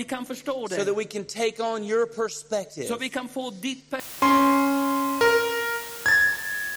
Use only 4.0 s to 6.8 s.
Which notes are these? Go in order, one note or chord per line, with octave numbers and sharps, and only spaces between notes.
C#4 C6
A#4
G#6 A6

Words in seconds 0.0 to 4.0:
kan förstå so that we can take on your perspective. så vi kan få ditt